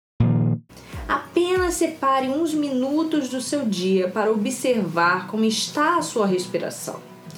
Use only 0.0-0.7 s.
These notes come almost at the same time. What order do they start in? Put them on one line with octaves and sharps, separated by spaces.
A#2 F3 D#3